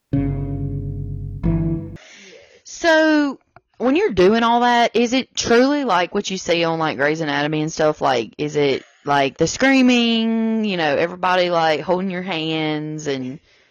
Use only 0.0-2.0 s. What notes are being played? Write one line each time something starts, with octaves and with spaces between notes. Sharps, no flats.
G1 C#3
G1 E3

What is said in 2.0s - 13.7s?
Yes. So, when you're doing all that, is it truly like what you see on like Grey's Anatomy and stuff? Like, is it like the screaming, you know, everybody like holding your hands and